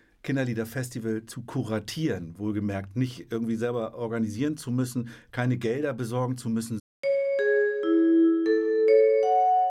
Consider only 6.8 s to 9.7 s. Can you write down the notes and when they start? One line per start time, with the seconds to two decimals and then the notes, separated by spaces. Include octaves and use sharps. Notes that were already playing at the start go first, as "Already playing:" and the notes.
7.03 C#5
7.39 G#4
7.83 E4
8.46 A4
8.88 C#5
9.23 F#5